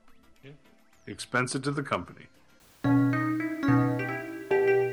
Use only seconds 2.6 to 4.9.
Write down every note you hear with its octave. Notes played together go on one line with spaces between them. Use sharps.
B2 C#4
D#4
E4
C#4
B2 D#4
G4
E4
B2 G4
G4